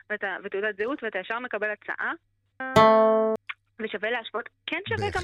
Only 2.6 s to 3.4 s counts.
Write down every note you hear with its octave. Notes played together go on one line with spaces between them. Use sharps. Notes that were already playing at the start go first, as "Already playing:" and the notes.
Already playing: C4
A3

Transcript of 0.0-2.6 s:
ותעודת זהות, ואתה ישר מקבל הצעה.